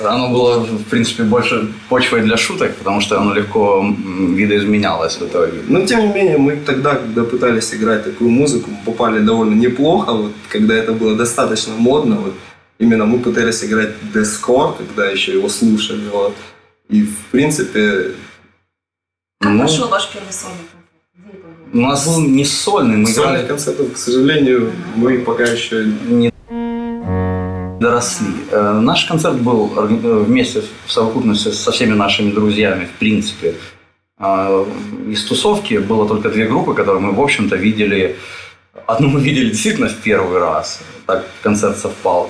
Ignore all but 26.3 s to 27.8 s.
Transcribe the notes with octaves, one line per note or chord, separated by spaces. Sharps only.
A#3
F#2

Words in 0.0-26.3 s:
Оно было, в принципе, больше почвой для шуток, потому что оно легко видоизменялось в итоге. Но тем не менее, мы тогда, когда пытались играть такую музыку, мы попали довольно неплохо, вот, когда это было достаточно модно, вот, именно мы пытались играть дескор, когда еще его слушали, вот, и в принципе, Как Ну, прошел ваш первый сольный У нас был не сольный, мы сольных играли концертов, к сожалению, мы пока еще не